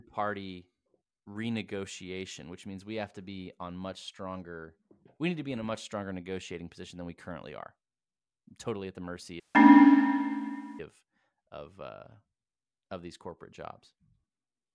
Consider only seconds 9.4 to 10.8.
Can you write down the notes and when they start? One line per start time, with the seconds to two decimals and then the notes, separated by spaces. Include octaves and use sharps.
9.55 A3 B3 C#4 D4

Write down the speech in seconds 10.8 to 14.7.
of of uh, of these corporate jobs